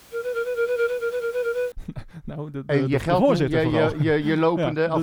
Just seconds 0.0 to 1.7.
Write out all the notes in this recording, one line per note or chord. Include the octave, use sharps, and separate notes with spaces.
A#4
B4
A#4
B4
A#4
B4
A#4
B4
A#4
B4
A#4
B4
A#4
B4